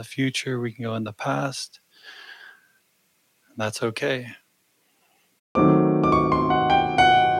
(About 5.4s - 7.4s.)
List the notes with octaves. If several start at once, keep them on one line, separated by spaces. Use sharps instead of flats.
D#3 F#3 A3 C4 D6
D6
C#6
C6
F#5
G5
F#5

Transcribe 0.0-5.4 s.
future, we can go in the past. That's okay.